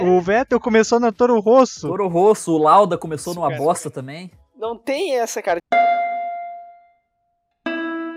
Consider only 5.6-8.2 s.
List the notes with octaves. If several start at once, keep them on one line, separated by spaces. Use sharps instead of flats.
F5
E4